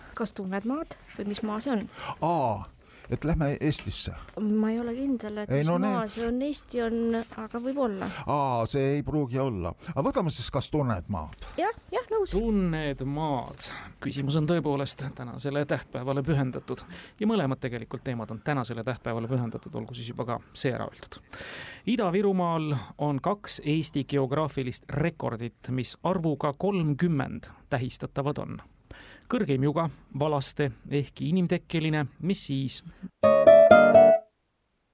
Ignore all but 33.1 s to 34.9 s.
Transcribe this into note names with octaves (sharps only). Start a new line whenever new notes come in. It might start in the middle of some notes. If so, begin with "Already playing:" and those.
D2 C#5 D#5
D5 E5
D3 G3 A#3 D#5 F5
E5 F#5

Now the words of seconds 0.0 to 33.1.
kas tunned maad või mis maa see on? aa et lähme Eestisse? ma ei ole kindel, et ei, mis no, maa see on, Eesti on, aga võib-olla. aa, see ei pruugi olla, aga võtame siis, kas tunned maad ja,? jah, jah, nõus. tunned maad, küsimus on tõepoolest tänasele tähtpäevale pühendatud ja mõlemad tegelikult teemad on tänasele tähtpäevale pühendatud, olgu siis juba ka see ära öeldud. Ida-Virumaal on kaks Eesti geograafilist rekordit, mis arvuga kolmkümmend tähistatavad on kõrgeim juga, Valaste ehk inimtekkeline, mis siis